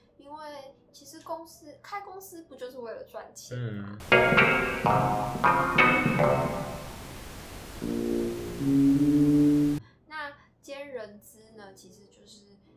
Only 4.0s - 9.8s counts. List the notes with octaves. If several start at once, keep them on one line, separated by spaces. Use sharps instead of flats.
B1 A#3 G#4 C#5
A#3 C4 F#4 G4
G#2 C3
C#3 F3 C4
B3 C4 D#4 F#4 A4
D2 C3
A#1
C#3
D3